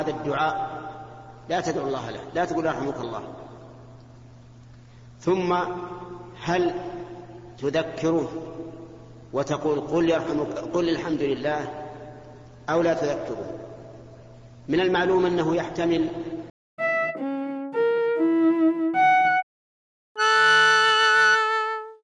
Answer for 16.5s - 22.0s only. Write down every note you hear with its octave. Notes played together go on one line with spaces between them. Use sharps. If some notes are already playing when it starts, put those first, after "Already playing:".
E5
C#4
A#4
E4
F#5
A4 F#6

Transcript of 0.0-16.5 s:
هذا الدعاء. لا تدعو الله له لا تقول يرحمك الله. ثم هل تذكره وتقول قل يرحمك قل الحمد لله أو لا تذكره؟ من المعلوم أنه يحتمل